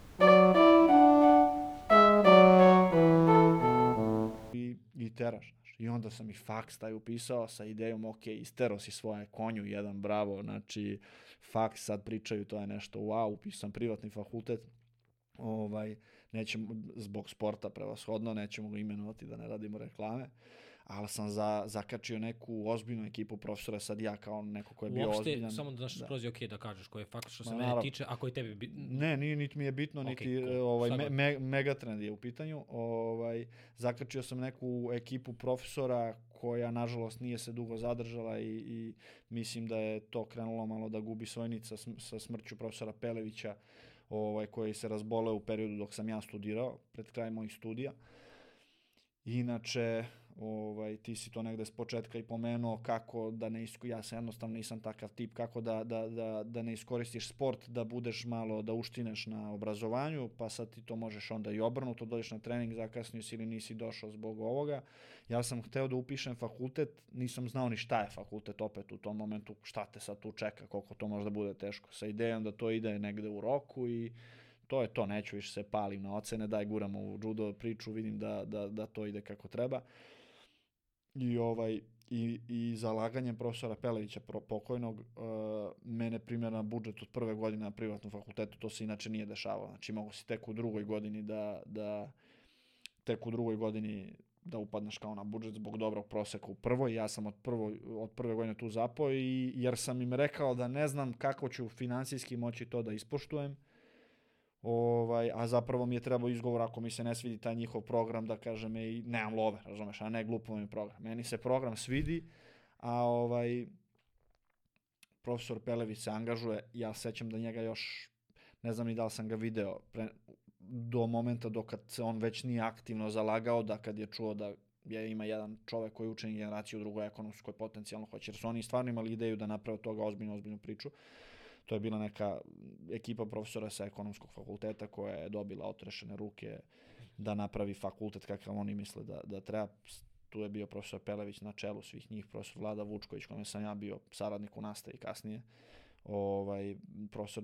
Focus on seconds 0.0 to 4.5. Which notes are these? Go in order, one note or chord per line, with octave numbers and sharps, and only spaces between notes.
F#3 D5
E4 D5
D4 F#5
F#5
G#3 E5
F#3 D5
C#5
E3 B4
A4
B2 A4
A2